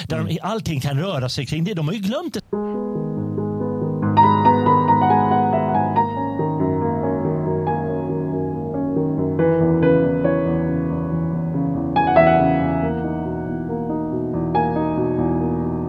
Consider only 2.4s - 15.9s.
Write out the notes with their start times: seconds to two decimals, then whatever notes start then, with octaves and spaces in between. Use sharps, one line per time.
2.53 G#3
2.74 B3
2.95 D#3
3.17 G#2
3.37 G#3
3.60 B3
3.81 D#3
4.02 G#2
4.17 A#5
4.23 G#3 B5
4.45 B3 A#5
4.66 D#3 B5
4.88 G#2 A#5
5.01 F#5
5.10 G#3 G#5
5.31 B3 F#5
5.53 D#3 E5
5.68 F#5
5.74 G#2 G#5
5.95 A#3 A#5
6.16 C#4
6.39 D#3
6.60 F#2
6.81 A#3
7.03 C#4
7.25 D#3
7.45 F#2
7.67 A#3 G#5
7.89 C#4
8.10 D#3
8.32 F#2
8.53 A#3
8.74 C#4
8.96 D#3
9.17 F#2
9.39 E3 B4
9.60 E2
9.81 C#3 B4
10.03 E2
10.24 E3 C#5
10.46 E2
10.68 C#3
10.90 E2
11.11 E3
11.33 E2
11.54 C#3
11.74 E2
11.96 E3 G#5
12.07 F#5
12.16 E2 E5
12.27 F#5
12.39 C#3
12.61 E2
12.83 A#3
13.04 D#4
13.25 B2
13.47 E2
13.69 A#3
13.89 D#4
14.12 B2
14.33 E2
14.54 A#3 G#5
14.76 D#4
14.97 B2
15.18 E2
15.40 A#3
15.62 D#4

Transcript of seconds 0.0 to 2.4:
Där mm. de, allting kan röra sig kring det. De har ju glömt det